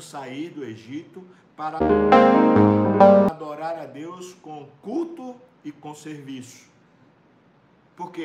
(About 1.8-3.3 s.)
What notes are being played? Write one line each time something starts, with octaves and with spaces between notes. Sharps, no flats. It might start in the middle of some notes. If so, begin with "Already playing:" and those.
Already playing: D#2 A#3 D4
G#3
A#3 C4
D#4
G#2 D#4
G3
G#3
G3 A#3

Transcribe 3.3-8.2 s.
adorar a Deus com culto e com serviço. Porque